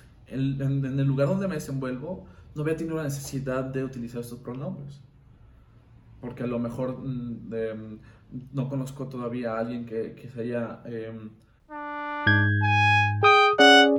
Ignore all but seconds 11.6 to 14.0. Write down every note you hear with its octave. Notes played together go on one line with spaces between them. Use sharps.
D4
G#2 G6 G#6
G#5
G#4 G5 D#6
C#4 G#4 D5 F#5